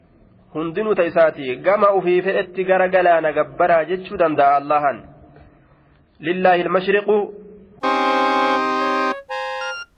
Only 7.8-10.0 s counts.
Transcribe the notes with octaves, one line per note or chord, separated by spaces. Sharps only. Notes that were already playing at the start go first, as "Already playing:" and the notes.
C4 C#4 D#4 G4 C5 C#6
C#5
C5 G#5 A#5
F6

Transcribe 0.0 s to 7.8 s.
Hundinuu ta isaati gama ufii fedhetti gara galaana gabbaraa jechuu danda'a allahan. Lillaahi ilmashriqu